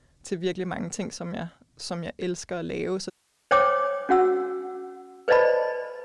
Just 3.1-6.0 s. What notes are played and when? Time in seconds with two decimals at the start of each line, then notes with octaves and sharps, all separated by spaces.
3.51 C5 C#5 G5 D6 D#6
4.09 C#4 F#4 F#5 E6
5.28 B4 C5 D5 D#5 A5 B5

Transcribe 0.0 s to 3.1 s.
til virkelig mange ting, som jeg, som jeg elsker at lave. Så